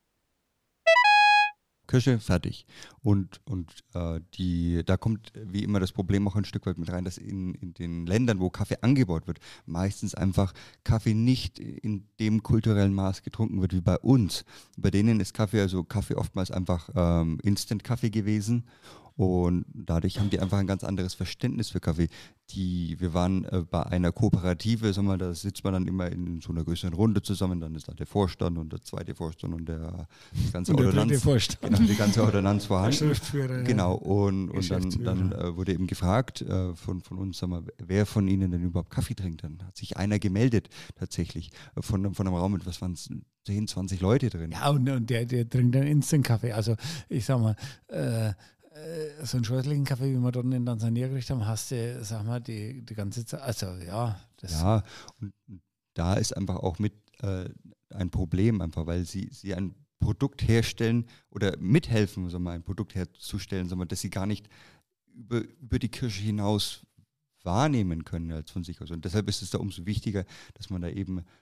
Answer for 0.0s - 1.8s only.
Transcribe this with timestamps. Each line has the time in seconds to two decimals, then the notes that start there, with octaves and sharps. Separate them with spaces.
0.87 E5
0.96 B5
1.04 G#5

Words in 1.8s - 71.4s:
Kirsche, fertig. Und, und äh, die, da kommt wie immer das Problem auch ein Stück weit mit rein, dass in, in den Ländern, wo Kaffee angebaut wird, meistens einfach Kaffee nicht in dem kulturellen Maß getrunken wird wie bei uns. Bei denen ist Kaffee, also Kaffee oftmals einfach ähm, Instant-Kaffee gewesen und dadurch haben die einfach ein ganz anderes Verständnis für Kaffee. Die, wir waren äh, bei einer Kooperative, sagen wir, da sitzt man dann immer in so einer größeren Runde zusammen, dann ist da der Vorstand und der zweite Vorstand und der ganze und. Der Vorstand. Genau, die ganze vorhanden. Der Schriftführer. Genau, und, und dann, dann äh, wurde eben gefragt äh, von, von uns, sagen wir, wer von Ihnen denn überhaupt Kaffee trinkt. Dann hat sich einer gemeldet, tatsächlich, äh, von, von einem Raum mit, was waren es, 10, 20 Leute drin. Ja, und, und der, der trinkt dann Instant-Kaffee. Also ich sag mal, äh, äh, so einen scheußlichen Kaffee, wie wir dort in Tansania gekriegt haben, hast du, sag mal, die, die ganze Zeit, also ja. Ja, und da ist einfach auch mit äh, ein Problem, einfach weil sie, sie ein Produkt herstellen oder mithelfen, sagen wir, ein Produkt herzustellen, sagen wir, dass sie gar nicht über, über die Kirche hinaus wahrnehmen können als von sich aus. Und deshalb ist es da umso wichtiger, dass man da eben